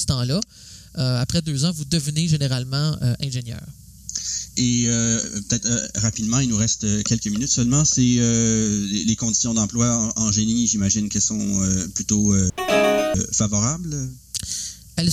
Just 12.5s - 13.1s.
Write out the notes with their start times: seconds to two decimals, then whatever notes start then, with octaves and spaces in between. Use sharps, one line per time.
12.58 F#4
12.68 C#3 G#3 D#4 E4
12.84 F#4
12.98 D#4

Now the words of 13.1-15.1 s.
favorables? Elles